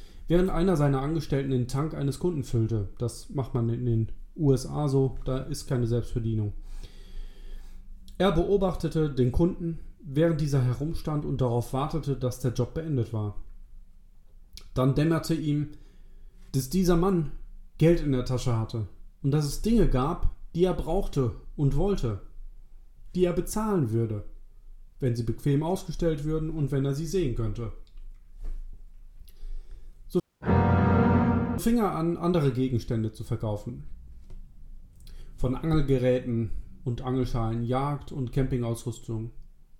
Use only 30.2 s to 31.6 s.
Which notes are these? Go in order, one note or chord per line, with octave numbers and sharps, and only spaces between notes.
F1 B1 F#2 G3 A#3 B3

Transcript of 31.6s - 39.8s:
fing er an, andere Gegenstände zu verkaufen. Von Angelgeräten und Angelschalen, Jagd- und Campingausrüstung,